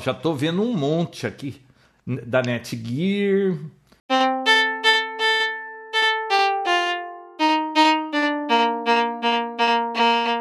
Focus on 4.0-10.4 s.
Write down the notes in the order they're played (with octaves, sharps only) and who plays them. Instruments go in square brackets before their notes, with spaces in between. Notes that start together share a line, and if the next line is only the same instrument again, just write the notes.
[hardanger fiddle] C4
A4
A4
A4
A4
G4
F4
D#4
D#4
D4
A#3
A#3
A#3
A#3
A#3